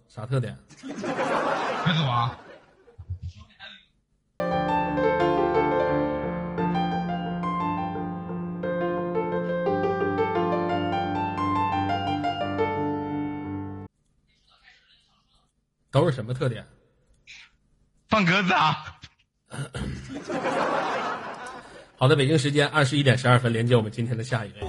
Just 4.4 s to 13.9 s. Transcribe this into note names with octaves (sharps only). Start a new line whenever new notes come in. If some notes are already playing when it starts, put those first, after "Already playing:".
Already playing: F3 G4 C5 D5
D2 G5
A5
D2
C5
A4
D2 F4
G4
D2 A4
C5
D5
D2 C5
F3
F3 A5
G5
F3 G5
F5
F3
C6
G2 A5
G5
F3
F3
F3 C5
F4
F3
A4
F3 C5
C5
G2 G4
G4
G2 G4
A4
F3 F4
D5
G2 F5
G5
G2
A5
G2 C6
A5
G2 G5
F5
D3 G5
F5
G2 D5
A4
D3
D3
G2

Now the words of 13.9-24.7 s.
都是什么特点？放鸽子啊！好的，北京时间二十一点十二分，连接我们今天的下一位。